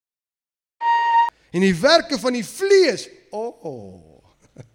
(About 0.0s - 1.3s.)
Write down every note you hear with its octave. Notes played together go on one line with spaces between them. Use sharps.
A#5